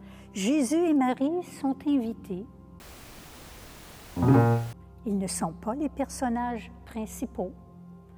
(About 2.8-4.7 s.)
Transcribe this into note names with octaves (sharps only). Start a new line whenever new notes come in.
F2
B2
C#3
A#2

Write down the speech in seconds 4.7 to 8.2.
Ils ne sont pas les personnages principaux.